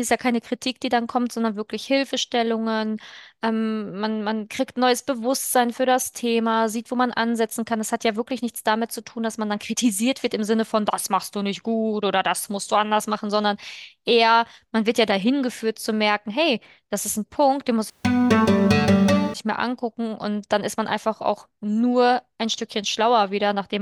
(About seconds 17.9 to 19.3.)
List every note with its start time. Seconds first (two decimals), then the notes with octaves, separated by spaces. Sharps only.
18.05 B3
18.31 A3
18.47 G3
18.71 D3
18.88 G3
19.08 D4